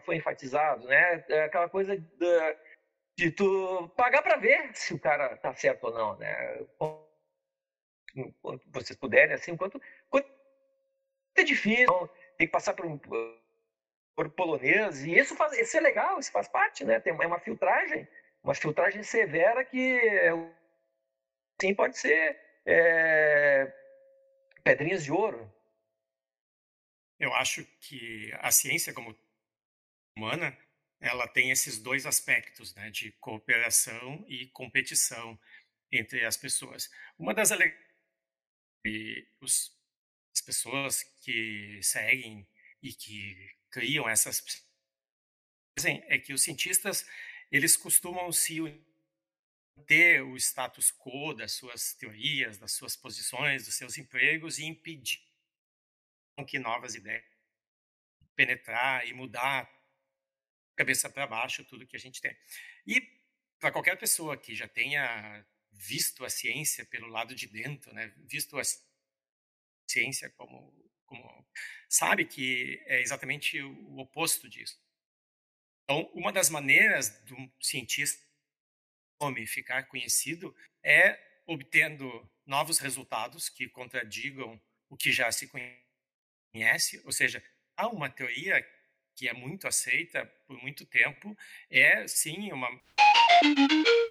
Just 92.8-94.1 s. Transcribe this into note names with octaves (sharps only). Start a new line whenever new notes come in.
G#5
A#5
F5
D4
C#4
D#4
A#4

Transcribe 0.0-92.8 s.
foi enfatizado, né? É aquela coisa de, tu pagar para ver se o cara tá certo ou não, né? Quanto vocês puderem, assim, quanto, quanto é difícil, então, tem que passar por um por polonês e isso faz, isso é legal, isso faz parte, né? Tem é uma filtragem, uma filtragem severa que sim pode ser é, pedrinhas de ouro. Eu acho que a ciência como humana, ela tem esses dois aspectos, né, de cooperação e competição. entre as pessoas. Uma das alegrias as pessoas que seguem e que criam essas é que os cientistas eles costumam se ter o status quo das suas teorias, das suas posições, dos seus empregos e impedir que novas ideias penetrar e mudar cabeça para baixo tudo que a gente tem. E para qualquer pessoa que já tenha visto a ciência pelo lado de dentro, né, visto a ciência como, como sabe que é exatamente o oposto disso. Então, uma das maneiras do cientista homem ficar conhecido é obtendo novos resultados que contradigam o que já se conhece, ou seja, há uma teoria que é muito aceita por muito tempo, é sim uma